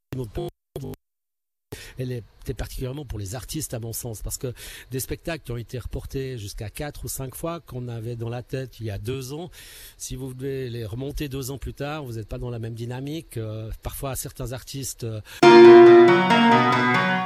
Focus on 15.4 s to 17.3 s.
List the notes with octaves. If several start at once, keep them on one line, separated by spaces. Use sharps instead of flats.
A#3 F4
B2
B2
F#3
A#3
B2
B2
F#3